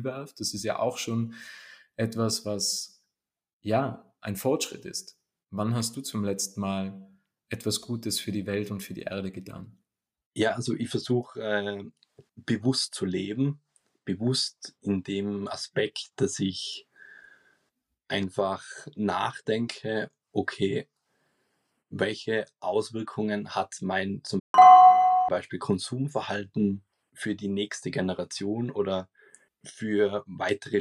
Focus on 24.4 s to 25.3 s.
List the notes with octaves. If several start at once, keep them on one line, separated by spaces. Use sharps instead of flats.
F#5 C6 C#6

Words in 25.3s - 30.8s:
Beispiel Konsumverhalten für die nächste Generation oder für weitere